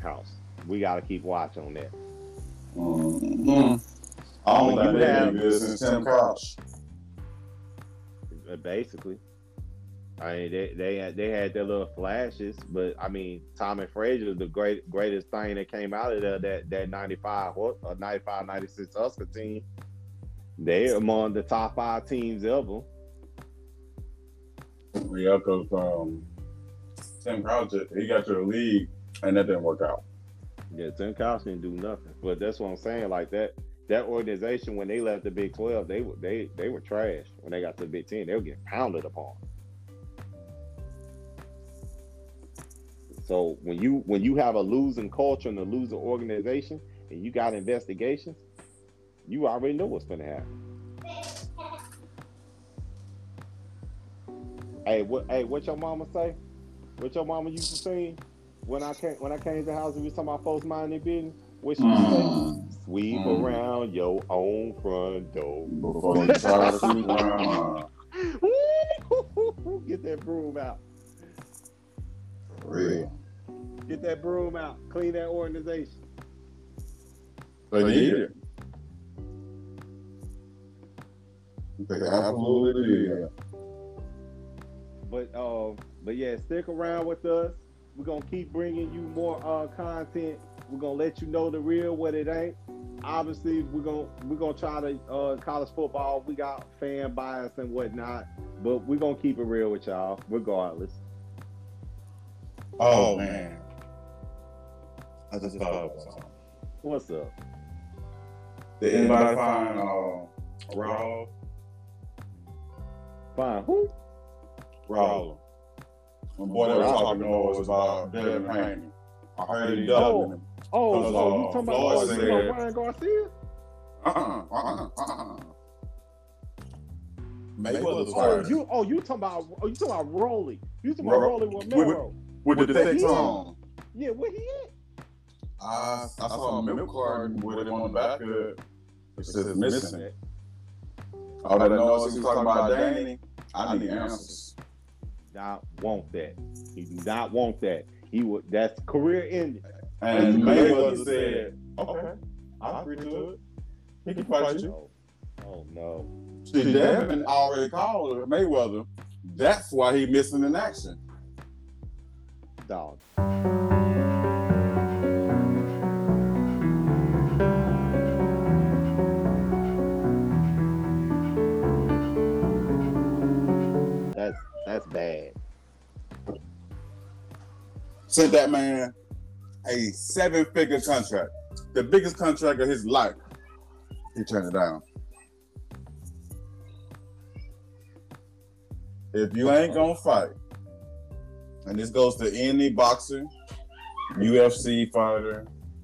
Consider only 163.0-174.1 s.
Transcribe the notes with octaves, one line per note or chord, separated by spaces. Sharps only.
G2
F#3
G2
C#4
G3
F#2
F#4
C#4
B2
B3
F#3
B1
B3
E3
D2
C#2
G3
C#2
C#4
F#3
E2
C#4
F#3
B1
F#4
C#4
B2
E2
E3
E2
D4
A3
C#2
D4
A3
B1
C#3
D4
C#3
F#3
D3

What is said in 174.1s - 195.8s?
that's that's bad. Sent that man a seven-figure contract, the biggest contract of his life. He turned it down. If you ain't gonna fight, and this goes to any boxer, UFC fighter,